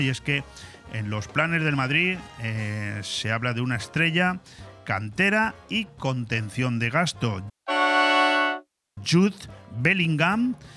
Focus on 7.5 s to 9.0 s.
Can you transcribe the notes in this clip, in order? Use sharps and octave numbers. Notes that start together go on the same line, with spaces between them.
D4 F#4 C#5 E5 F#5